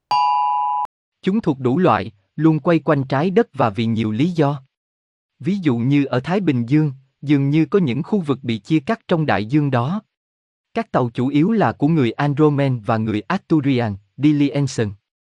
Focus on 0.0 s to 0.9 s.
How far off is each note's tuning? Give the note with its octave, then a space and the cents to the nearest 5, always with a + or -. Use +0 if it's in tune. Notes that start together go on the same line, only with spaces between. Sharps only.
G#5 +15 B5 +0